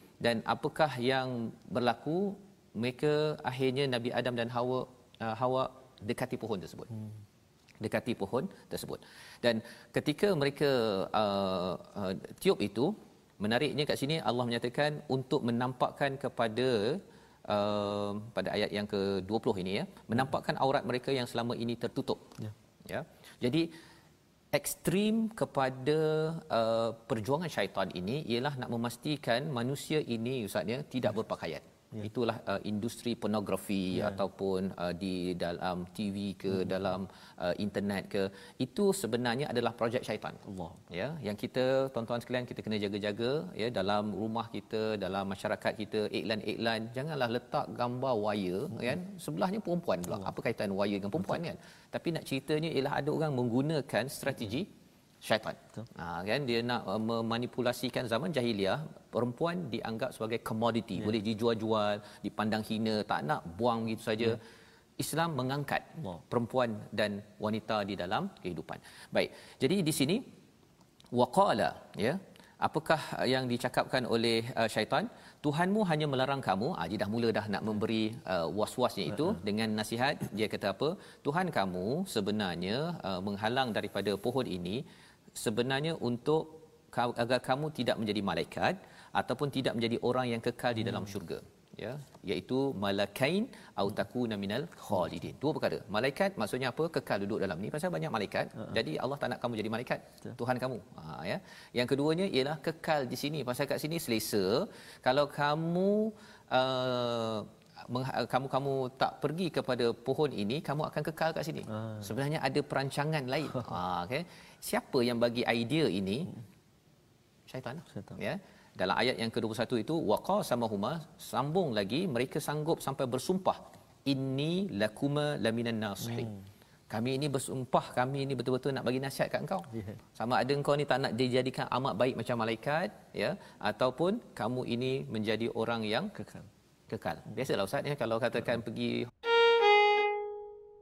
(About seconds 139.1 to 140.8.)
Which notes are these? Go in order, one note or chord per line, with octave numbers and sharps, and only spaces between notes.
A#4
G#4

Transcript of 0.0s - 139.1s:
dan apakah yang berlaku mereka akhirnya Nabi Adam dan Hawa uh, Hawa dekati pohon tersebut. Hmm. Dekati pohon tersebut. Dan ketika mereka uh, uh, tiup itu, menariknya kat sini Allah menyatakan untuk menampakkan kepada uh, pada ayat yang ke-20 ini ya, menampakkan aurat mereka yang selama ini tertutup. Ya. Ya. Jadi ekstrim kepada uh, perjuangan syaitan ini ialah nak memastikan manusia ini ustaznya tidak berpakaian yeah. itulah uh, industri pornografi yeah. ataupun uh, di dalam TV ke hmm. dalam uh, internet ke itu sebenarnya adalah projek syaitan Allah ya yang kita tuan-tuan sekalian kita kena jaga-jaga ya dalam rumah kita dalam masyarakat kita iklan-iklan janganlah letak gambar wire hmm. kan sebelahnya perempuan pula Allah. apa kaitan wire dengan perempuan Betul. kan tapi nak ceritanya ialah ada orang menggunakan strategi hmm syaitan. Ha, kan dia nak uh, memanipulasikan zaman jahiliah perempuan dianggap sebagai komoditi, yeah. boleh dijual-jual, dipandang hina, tak nak buang gitu saja. Yeah. Islam mengangkat wow. perempuan dan wanita di dalam kehidupan. Baik. Jadi di sini waqala ya. Apakah yang dicakapkan oleh uh, syaitan? Tuhanmu hanya melarang kamu, ah dia dah mula dah nak memberi uh, was-wasnya itu uh-huh. dengan nasihat. Dia kata apa? Tuhan kamu sebenarnya uh, menghalang daripada pohon ini sebenarnya untuk agar kamu tidak menjadi malaikat ataupun tidak menjadi orang yang kekal di dalam syurga ya. Iaitu malakain au takuna minal khalidin. Dua perkara. Malaikat maksudnya apa? Kekal duduk dalam ni. Pasal banyak malaikat. Uh-huh. jadi Allah tak nak kamu jadi malaikat. Betul. Tuhan kamu. Ha ya. Yang keduanya ialah kekal di sini. Pasal kat sini selesa. Kalau kamu uh, kamu kamu tak pergi kepada pohon ini kamu akan kekal kat sini. Uh. sebenarnya ada perancangan lain. Ha okey siapa yang bagi idea ini syaitan, syaitan. ya dalam ayat yang ke-21 itu waqa samahuma sambung lagi mereka sanggup sampai bersumpah inni lakuma laminan nasihin hmm. kami ini bersumpah kami ini betul-betul nak bagi nasihat kat engkau yeah. sama ada engkau ni tak nak dijadikan amat baik macam malaikat ya ataupun kamu ini menjadi orang yang kekal kekal. Biasalah ustaz ya kalau katakan pergi